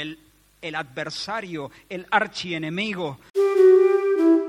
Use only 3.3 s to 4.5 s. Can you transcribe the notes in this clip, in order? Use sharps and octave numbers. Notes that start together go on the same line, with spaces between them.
G4
F#4
G4
E4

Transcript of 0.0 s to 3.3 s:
el el adversario, el archienemigo.